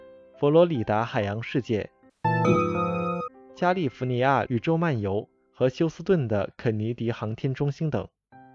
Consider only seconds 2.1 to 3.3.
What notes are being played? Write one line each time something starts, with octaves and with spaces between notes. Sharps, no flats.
A#2 E3 A5
F2 G#2 B4 D#6 E6
F3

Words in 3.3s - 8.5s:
加利福尼亚宇宙漫游和休斯顿的肯尼迪航天中心等。